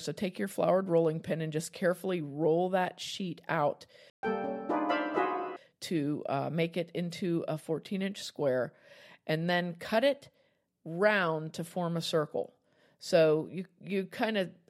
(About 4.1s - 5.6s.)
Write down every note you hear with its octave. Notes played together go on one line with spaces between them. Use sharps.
G3 A#3 A4 G5
C#4
D4 D#4 F4 G#4 B4 D5
C5 D5 E5 F5 A5 B5
F4 F#4 G#4 B4 D#5 E5